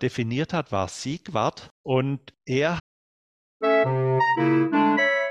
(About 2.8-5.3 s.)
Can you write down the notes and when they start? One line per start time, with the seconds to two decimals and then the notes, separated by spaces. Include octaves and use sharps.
3.63 A3 C#4 A4 E5
3.85 C3
4.19 A#5
4.36 A#2 C#3 A#3 E4
4.72 D3 G#3 A3 D4
4.97 C#5 E5 B5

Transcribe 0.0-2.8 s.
definiert hat, war Siegwart. Und er